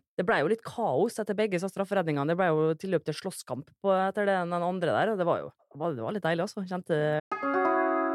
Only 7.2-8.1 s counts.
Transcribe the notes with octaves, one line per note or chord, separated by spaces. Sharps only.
G#4
C#4
F#4
E4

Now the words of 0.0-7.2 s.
Det ble jo litt kaos etter begge strafferedningene. Det ble jo tilløp til slåsskamp etter det, den andre der, og det var jo det var, litt deilig, altså. Kjente